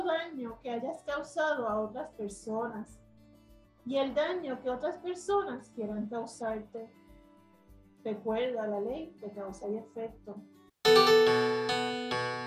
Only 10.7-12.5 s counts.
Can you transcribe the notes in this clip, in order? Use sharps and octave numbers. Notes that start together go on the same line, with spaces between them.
B3 A4
G4
A4
B2
B3
B2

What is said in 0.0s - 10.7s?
daño que hayas causado a otras personas y el daño que otras personas quieran causarte. Recuerda la ley de causa y efecto.